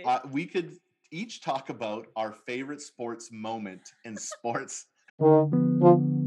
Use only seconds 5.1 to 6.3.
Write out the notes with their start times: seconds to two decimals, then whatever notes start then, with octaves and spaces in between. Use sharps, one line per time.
5.21 D3 D#3
5.52 F3 B3
5.82 D3 F3